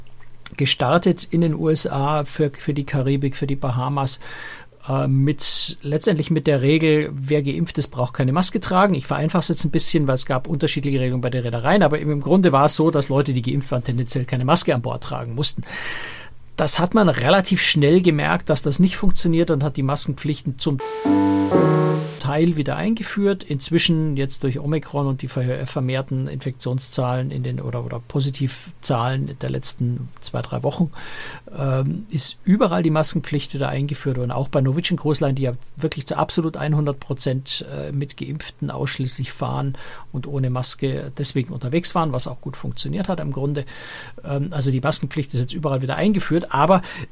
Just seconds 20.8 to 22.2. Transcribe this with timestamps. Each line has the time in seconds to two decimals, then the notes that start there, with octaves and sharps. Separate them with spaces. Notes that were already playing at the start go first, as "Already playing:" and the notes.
Already playing: A4
21.05 G2
21.51 D#3 F#3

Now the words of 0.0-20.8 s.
gestartet in den USA für, für die Karibik, für die Bahamas äh, mit letztendlich mit der Regel, wer geimpft ist, braucht keine Maske tragen. Ich vereinfache es jetzt ein bisschen, weil es gab unterschiedliche Regelungen bei der Reedereien, aber im Grunde war es so, dass Leute, die geimpft waren, tendenziell keine Maske an Bord tragen mussten. Das hat man relativ schnell gemerkt, dass das nicht funktioniert und hat die Maskenpflichten zum